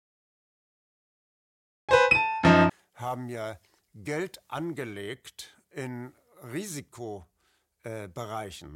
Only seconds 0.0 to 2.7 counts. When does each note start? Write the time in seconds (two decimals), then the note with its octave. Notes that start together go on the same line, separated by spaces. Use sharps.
1.89 B4 C5 G#5
2.11 A5 D#7
2.43 F#2 F3 D#4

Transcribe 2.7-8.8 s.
haben ja Geld angelegt in Risikobereichen.